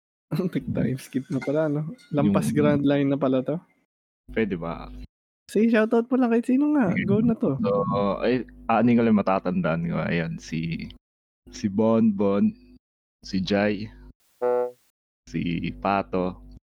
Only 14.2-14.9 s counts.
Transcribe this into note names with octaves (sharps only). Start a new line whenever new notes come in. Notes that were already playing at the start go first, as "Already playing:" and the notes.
B2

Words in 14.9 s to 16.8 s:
si Pato,